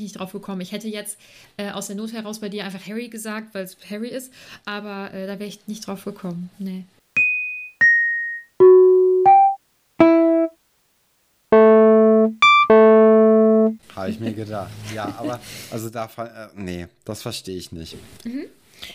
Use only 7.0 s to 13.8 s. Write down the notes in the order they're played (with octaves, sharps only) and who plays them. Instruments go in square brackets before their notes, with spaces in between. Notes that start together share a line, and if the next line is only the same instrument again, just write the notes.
[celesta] D#7
A#6
F#4
G5
[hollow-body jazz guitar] E4
[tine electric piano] A3
D6
A3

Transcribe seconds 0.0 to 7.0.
nicht drauf gekommen. Ich hätte jetzt äh, aus der Not heraus bei dir einfach Harry gesagt, weil es Harry ist. Aber äh, da wäre ich nicht drauf gekommen. Nee.